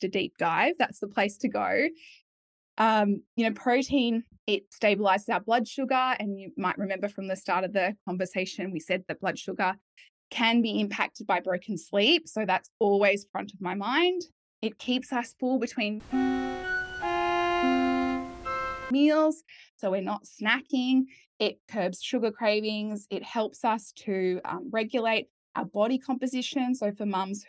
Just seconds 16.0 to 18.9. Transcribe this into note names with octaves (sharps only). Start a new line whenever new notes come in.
C4 F#4
F#6
F4 G#5
C4
C5 E6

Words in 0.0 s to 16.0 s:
to deep dive, that's the place to go. Um, you know, protein, it stabilizes our blood sugar. And you might remember from the start of the conversation, we said that blood sugar can be impacted by broken sleep. So that's always front of my mind. It keeps us full between